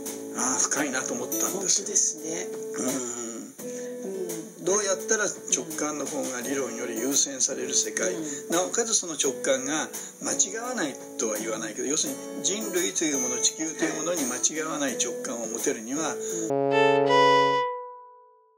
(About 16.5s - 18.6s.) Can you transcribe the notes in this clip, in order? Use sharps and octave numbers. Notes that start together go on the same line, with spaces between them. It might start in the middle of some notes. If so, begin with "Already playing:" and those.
Already playing: C#3
A4
B4